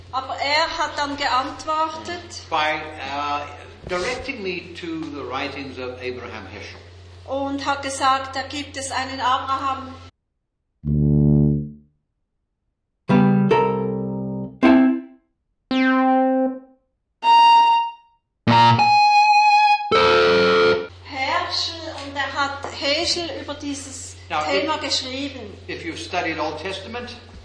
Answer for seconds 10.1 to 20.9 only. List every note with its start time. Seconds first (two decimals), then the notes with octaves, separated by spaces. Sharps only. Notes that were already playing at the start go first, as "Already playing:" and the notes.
10.85 D2
13.09 C#3 G3 B3
13.51 C2 A4 A#4
14.63 C4 E4 F#5 A5
15.71 C4
17.24 A#5
18.47 A#2 A#5
18.79 G#5
19.92 A4 C5